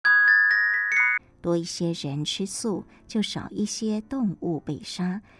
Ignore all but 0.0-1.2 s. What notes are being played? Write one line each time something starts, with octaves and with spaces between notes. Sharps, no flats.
B5 D#6 F#6 G#6
A6
A#6
B6
C#7
B5 D#6 F#6 C7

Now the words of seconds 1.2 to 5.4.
多一些人吃素，就少一些动物被杀。